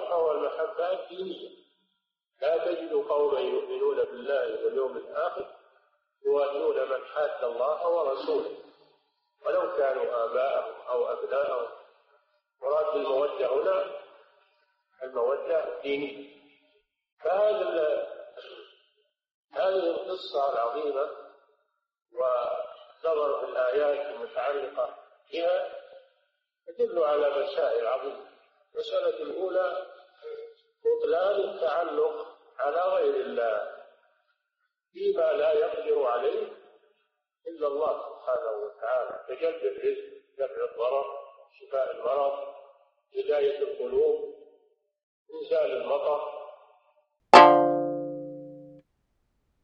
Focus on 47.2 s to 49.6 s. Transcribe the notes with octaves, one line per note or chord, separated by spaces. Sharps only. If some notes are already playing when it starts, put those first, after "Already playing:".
D3 F3 A5